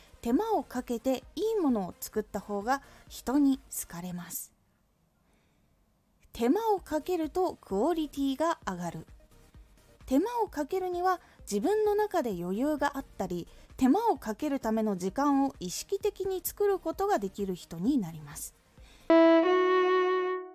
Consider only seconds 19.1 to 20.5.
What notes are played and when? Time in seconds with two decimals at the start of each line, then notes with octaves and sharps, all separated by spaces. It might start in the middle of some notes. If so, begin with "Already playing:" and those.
Already playing: E4
19.46 F#4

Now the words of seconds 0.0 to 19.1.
手間をかけていいものを作った方が人に好かれます。手間をかけるとクオリティが上がる。手間をかけるには自分の中で余裕があったり手間をかけるための時間を意識的に作ることができる人になります。